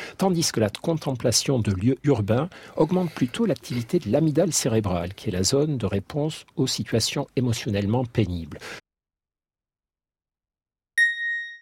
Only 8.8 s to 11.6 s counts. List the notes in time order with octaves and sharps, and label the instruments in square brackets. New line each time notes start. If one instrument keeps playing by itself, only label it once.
[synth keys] A#6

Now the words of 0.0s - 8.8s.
Tandis que la contemplation de lieux urbains augmente plutôt l'activité de l'amygdale cérébrale, qui est la zone de réponse aux situations émotionnellement pénibles.